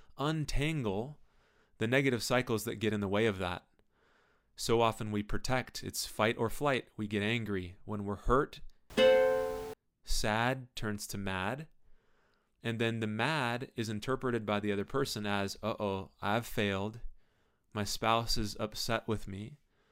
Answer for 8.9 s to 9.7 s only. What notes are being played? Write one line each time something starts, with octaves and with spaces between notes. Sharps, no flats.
C4 A4 C5 F#5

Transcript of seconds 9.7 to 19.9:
sad turns to mad. And then the mad is interpreted by the other person as, uh oh, I've failed. My spouse is upset with me.